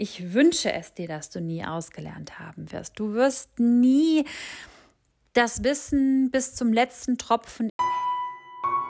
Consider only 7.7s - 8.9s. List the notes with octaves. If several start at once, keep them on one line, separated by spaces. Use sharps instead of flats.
B5
C#6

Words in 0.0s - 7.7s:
Ich wünsche es dir, dass du nie ausgelernt haben wirst. Du wirst nie das Wissen bis zum letzten Tropfen